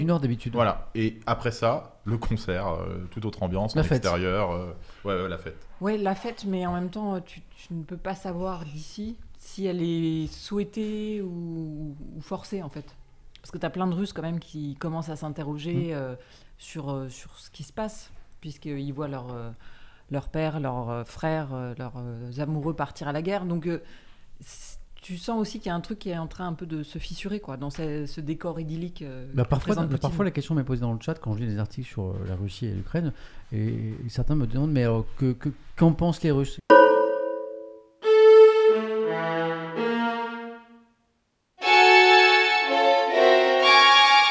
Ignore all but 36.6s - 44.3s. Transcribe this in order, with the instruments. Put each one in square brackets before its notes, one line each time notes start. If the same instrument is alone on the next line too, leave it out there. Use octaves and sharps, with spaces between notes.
[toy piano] E4 A4 C5 C#5 B5 D6
[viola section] A4
A3
E3
A#3
[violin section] F#4 A4 G#5 E6 A6 C#7
C#4 F4 A4
C4 F#4 A#4 E5 A#6
G#5 C#6 D6 F6 A#6